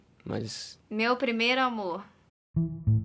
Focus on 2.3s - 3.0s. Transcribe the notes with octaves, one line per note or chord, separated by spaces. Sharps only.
E3
A2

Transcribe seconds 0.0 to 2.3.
Mas. Meu primeiro amor.